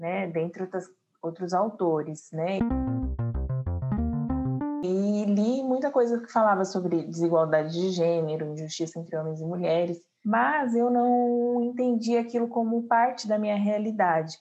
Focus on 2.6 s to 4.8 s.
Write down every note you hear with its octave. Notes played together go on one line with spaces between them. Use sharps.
A#3
C2 C4
A#2
C2
A#2
C2
C3
F2
C3
G#3
D#2 A#3
D3
D2 C4
C3
D4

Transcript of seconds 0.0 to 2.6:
né, dentre outras outros autores, né?